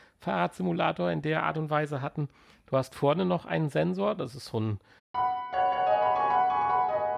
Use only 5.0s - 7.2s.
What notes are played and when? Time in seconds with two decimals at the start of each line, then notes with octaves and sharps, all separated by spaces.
5.14 F#5 B5
5.53 C#5 F#5
5.72 C#5 F#5
5.86 D#5 G#5
6.01 F#5 B5
6.15 G#5 C#6
6.30 F#5 B5
6.50 G#5 C#6
6.61 C#6
6.69 F#5 B5
6.89 D#5 G#5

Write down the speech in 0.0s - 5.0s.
Fahrradsimulator in der Art und Weise hatten. Du hast vorne noch einen Sensor, das ist so, ein,